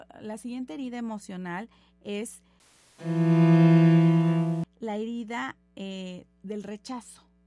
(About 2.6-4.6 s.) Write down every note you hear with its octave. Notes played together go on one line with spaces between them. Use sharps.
E3 F3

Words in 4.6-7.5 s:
la herida eh, del rechazo.